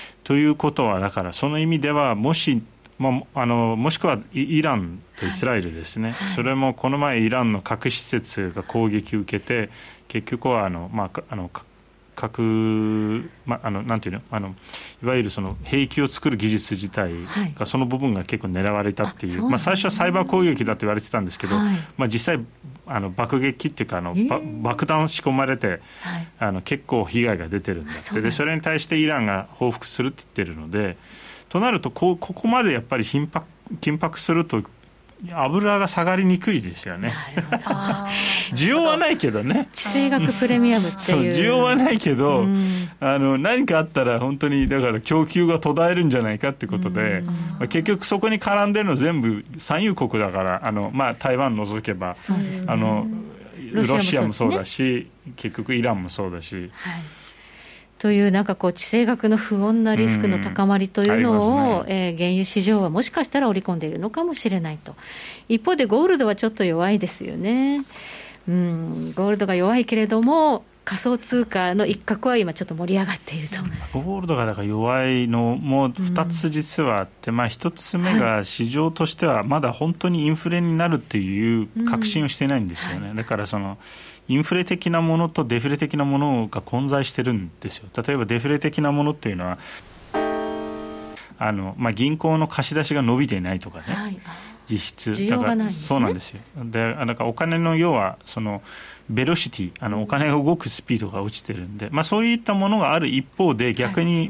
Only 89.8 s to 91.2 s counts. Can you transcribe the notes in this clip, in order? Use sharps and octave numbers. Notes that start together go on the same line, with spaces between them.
A3 D#4 G4